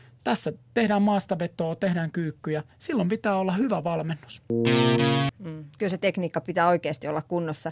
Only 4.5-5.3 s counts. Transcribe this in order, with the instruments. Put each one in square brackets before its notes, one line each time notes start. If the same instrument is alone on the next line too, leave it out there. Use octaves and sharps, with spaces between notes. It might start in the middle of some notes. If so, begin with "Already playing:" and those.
Already playing: [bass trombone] A#2
[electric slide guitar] C3
C#3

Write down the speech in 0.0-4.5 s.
Tässä tehdään maastavetoa, tehdään kyykkyjä. Silloin pitää olla hyvä valmennus.